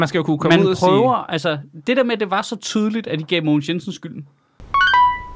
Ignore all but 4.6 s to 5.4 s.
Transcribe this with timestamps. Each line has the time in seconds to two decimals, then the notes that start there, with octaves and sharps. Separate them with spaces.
4.74 C#6
4.81 F#6
4.87 G6
4.94 B5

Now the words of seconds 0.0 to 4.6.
man skal jo kunne komme man ud og prøver, altså, det der med, at det var så tydeligt, at de gav Mogens Jensen skylden.